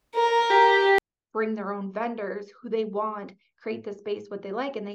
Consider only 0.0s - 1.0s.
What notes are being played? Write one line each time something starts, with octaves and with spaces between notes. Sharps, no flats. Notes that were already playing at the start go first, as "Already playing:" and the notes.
A#4
G4